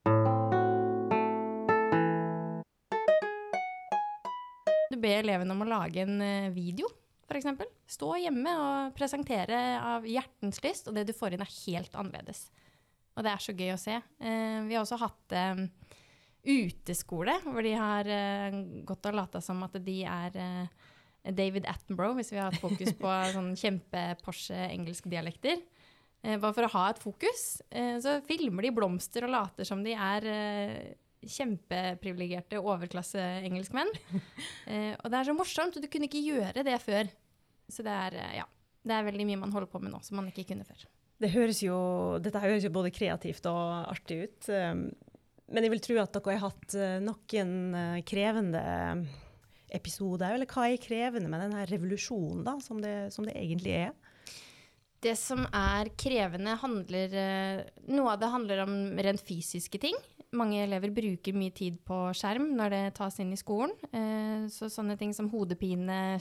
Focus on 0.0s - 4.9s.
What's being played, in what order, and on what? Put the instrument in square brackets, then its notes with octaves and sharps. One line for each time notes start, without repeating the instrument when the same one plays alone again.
[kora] A2
C4
F#4
A3
A4
E3
[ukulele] A4
D#5
G#4
F#5
G#5
B5
D#5